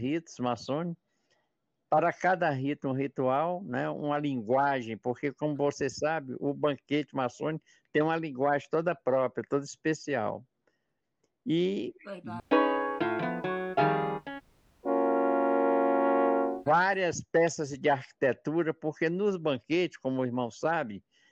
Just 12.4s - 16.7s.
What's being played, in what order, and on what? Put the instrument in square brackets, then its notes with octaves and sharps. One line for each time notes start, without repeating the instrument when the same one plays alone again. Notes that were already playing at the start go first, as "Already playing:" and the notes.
[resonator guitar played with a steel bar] C#4 D#4 G#4 B4 C#5
A2 F4
F3 B3
F#3
F2 D#3 E3 G3 G#4 F5
C#4
[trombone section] A#3 C#4 F4 F#4 A#4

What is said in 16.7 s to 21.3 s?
várias peças de arquitetura, porque nos banquetes, como o irmão sabe,